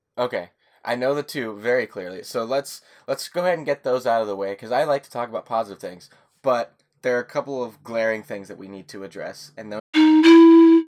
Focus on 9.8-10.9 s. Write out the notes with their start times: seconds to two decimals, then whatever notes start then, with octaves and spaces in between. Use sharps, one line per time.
9.95 D#4
10.23 E4